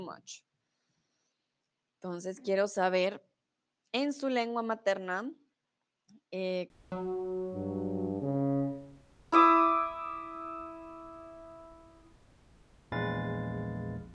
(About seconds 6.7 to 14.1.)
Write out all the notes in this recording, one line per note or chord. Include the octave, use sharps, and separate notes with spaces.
F#3
G2
C#3
E4 E5 D6 D#6
A#1 E2 G#3 B4 F5 A6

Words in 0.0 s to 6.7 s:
much. Entonces, quiero saber en su lengua materna Eh,